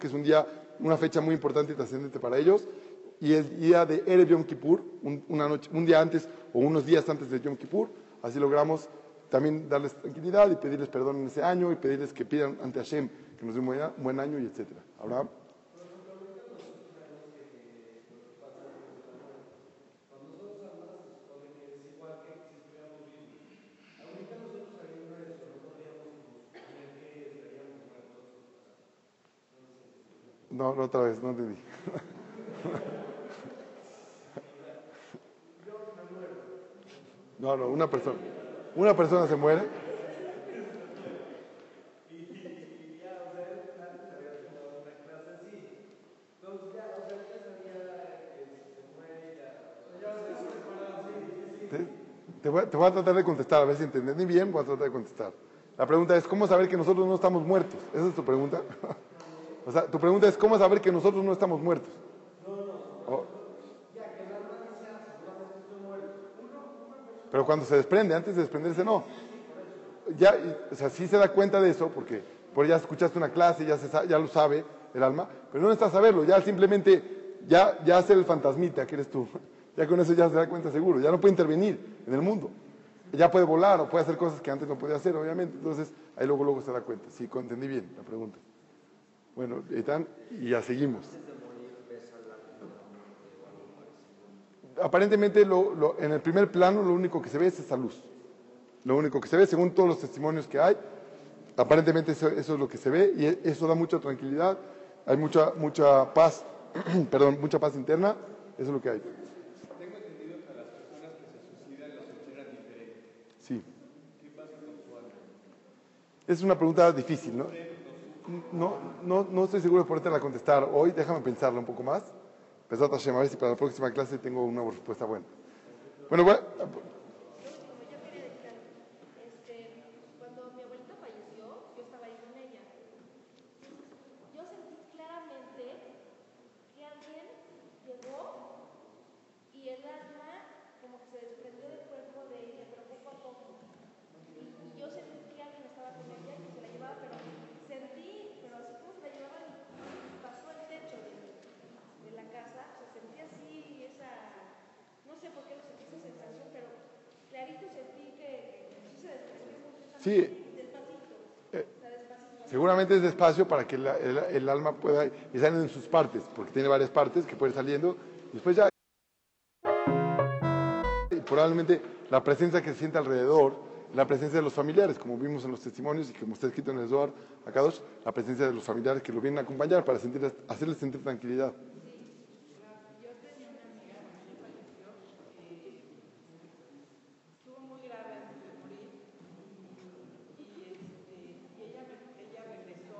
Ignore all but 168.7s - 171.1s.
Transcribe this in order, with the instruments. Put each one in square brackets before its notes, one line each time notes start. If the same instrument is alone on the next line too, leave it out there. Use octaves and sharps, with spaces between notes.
[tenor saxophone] F4 [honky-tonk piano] G#4 D5 D#5
[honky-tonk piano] C#3 [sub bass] E3
[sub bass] C3 [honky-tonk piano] C#5
[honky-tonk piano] F#1 [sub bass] C#3 [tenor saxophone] E4
[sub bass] G1 [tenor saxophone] B4